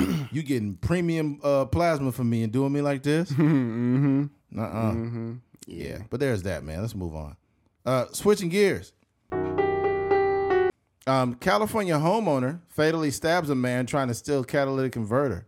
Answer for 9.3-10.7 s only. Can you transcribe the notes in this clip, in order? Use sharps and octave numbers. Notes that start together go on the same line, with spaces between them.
F#2 D#3 F#4
G4
G4
G4
F#4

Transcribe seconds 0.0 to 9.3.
you getting premium uh, plasma from me and doing me like this. mm-hmm. Uh-uh. Yeah. But there's that, man. Let's move on. Uh, switching gears.